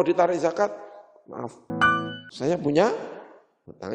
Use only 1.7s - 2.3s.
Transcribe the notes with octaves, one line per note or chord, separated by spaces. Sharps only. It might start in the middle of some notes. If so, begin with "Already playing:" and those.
Already playing: A2 E3 B3
D6 F#6